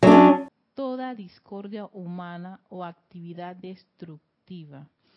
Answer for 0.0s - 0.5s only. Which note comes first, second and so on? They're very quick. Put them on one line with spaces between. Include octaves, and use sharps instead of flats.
F#3 D4 C#4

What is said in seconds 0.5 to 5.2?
toda discordia humana o actividad destructiva